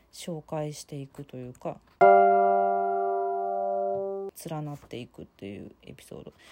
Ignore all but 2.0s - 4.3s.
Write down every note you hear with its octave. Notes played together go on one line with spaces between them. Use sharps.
G3 F5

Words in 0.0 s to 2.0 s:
紹介していくというか